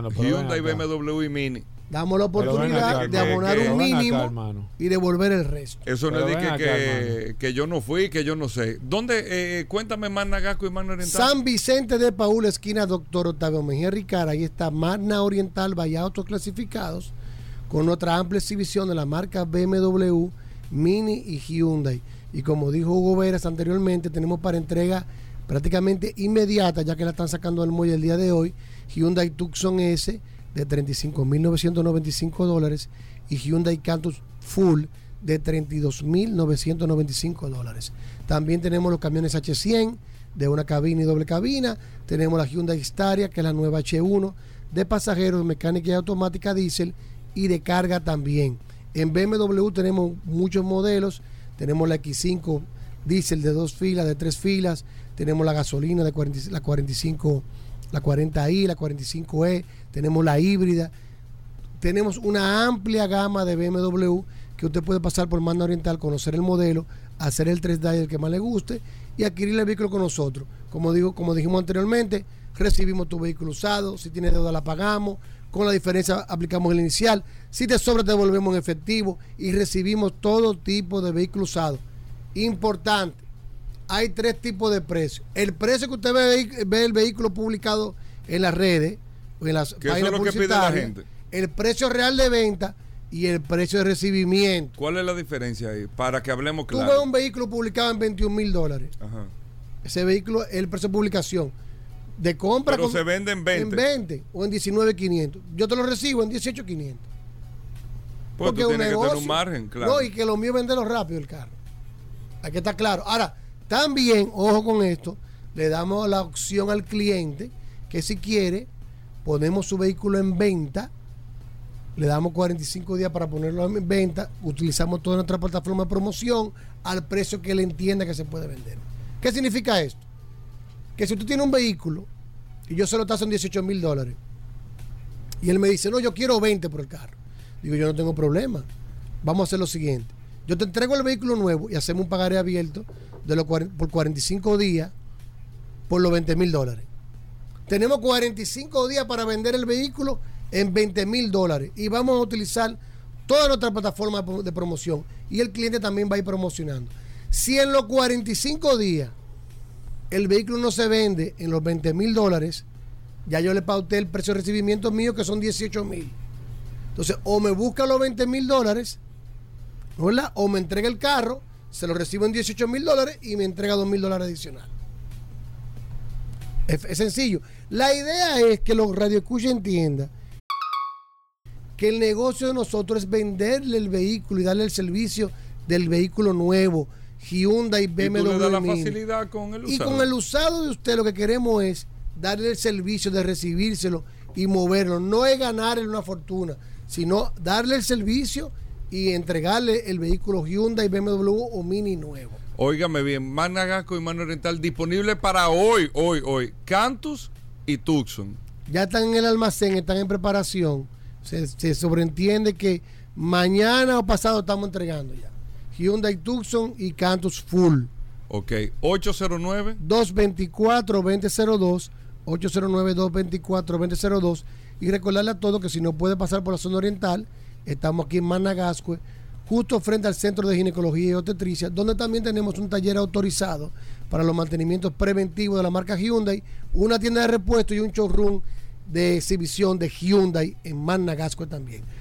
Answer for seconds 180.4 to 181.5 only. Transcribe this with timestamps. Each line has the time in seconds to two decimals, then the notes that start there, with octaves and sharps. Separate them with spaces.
180.50 C#6
180.61 D#6
180.73 C#6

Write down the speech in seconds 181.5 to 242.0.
que el negocio de nosotros es venderle el vehículo y darle el servicio del vehículo nuevo, Hyundai, BMW. Y la facilidad con el usado. Y con el usado de usted lo que queremos es darle el servicio de recibírselo y moverlo. No es ganarle una fortuna, sino darle el servicio y entregarle el vehículo Hyundai, BMW o Mini nuevo. Óigame bien, Managasco y Mano Oriental disponible para hoy, hoy, hoy. Cantus y Tucson. Ya están en el almacén, están en preparación. Se, sobreentiende que mañana o pasado estamos entregando ya. Hyundai Tucson y Cantus Full. Ok, 809 224 2002 809 224 2002 y recordarle a todos que si no puede pasar por la zona oriental Estamos aquí en Managascue, justo frente al Centro de Ginecología y Obstetricia, donde también tenemos un taller autorizado para los mantenimientos preventivos de la marca Hyundai, una tienda de repuesto y un showroom de exhibición de Hyundai en Managascue también.